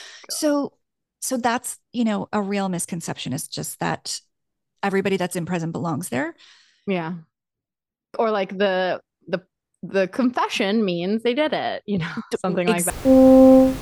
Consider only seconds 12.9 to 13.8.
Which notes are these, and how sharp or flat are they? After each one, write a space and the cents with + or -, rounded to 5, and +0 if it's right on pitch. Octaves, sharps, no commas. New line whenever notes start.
C4 +0